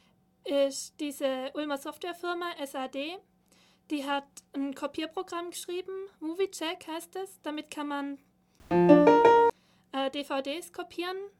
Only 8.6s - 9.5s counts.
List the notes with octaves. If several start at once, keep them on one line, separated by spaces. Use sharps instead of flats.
F3
D4
A#4
A#4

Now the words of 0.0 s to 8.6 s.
ist diese Ulmer Softwarefirma SAD. Die hat ein Kopierprogramm geschrieben, MovieCheck heißt es. Damit kann man